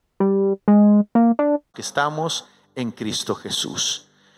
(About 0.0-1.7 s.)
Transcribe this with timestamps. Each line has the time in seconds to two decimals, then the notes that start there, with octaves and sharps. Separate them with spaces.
0.20 G3
0.68 G#3
1.15 A#3
1.39 D4